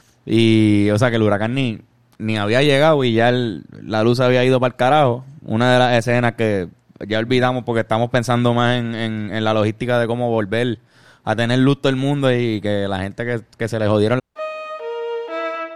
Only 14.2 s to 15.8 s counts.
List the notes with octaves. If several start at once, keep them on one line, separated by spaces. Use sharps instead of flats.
D#5
A#4
E4